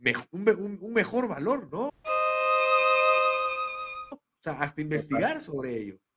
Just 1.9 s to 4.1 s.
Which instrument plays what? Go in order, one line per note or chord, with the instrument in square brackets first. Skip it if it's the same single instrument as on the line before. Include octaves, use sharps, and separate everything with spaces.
[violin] C5 [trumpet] D#5 [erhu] D#6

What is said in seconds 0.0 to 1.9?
un, mejor valor, ¿no?